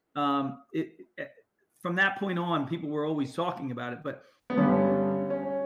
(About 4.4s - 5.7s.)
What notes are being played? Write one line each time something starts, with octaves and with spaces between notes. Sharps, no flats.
B3
G2 D3 G3 C#4
C#4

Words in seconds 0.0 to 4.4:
um, it, from that point on people were always talking about it but